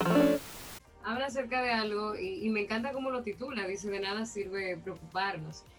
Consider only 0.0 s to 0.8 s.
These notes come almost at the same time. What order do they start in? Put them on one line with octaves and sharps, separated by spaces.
F#3 F3 A3 D4 C#4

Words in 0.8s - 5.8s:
habla acerca de algo y, me encanta cómo lo titula, dice, de nada sirve preocuparnos.